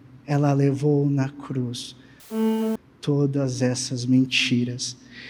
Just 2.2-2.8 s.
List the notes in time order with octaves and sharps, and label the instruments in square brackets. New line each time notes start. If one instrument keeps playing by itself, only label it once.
[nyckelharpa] A3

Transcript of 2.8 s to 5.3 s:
todas essas mentiras,